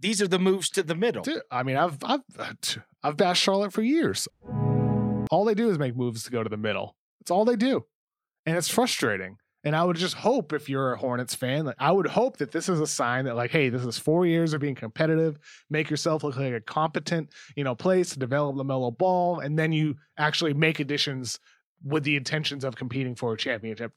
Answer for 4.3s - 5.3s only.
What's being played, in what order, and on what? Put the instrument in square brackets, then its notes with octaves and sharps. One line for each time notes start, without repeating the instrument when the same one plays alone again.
[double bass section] D2 A#2 D3 G#3 B3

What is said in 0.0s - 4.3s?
These are the moves to the middle. Dude, I mean, I've I've I've bashed Charlotte for years.